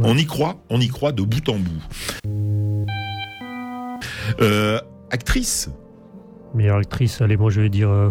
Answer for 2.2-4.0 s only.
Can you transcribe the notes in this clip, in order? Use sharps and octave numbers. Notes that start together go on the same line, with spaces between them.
G#2
G5
B3